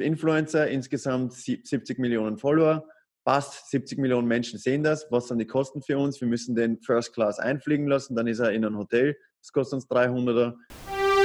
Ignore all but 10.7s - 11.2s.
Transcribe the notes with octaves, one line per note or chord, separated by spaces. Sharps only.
G4